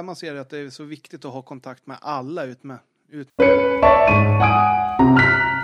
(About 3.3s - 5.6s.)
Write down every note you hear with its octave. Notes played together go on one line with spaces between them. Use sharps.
C#4 B4 C#5 C#7
C#5 D5 E5 A5 C#6
G#2 C#6 D#7
F#5 G#5 D#6 D7
C3 A#5
A#5 F6 F#6 B6